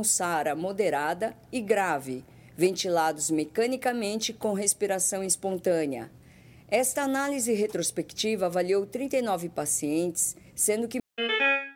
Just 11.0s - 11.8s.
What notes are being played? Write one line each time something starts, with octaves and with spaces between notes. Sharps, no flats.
A#3
A4
C#4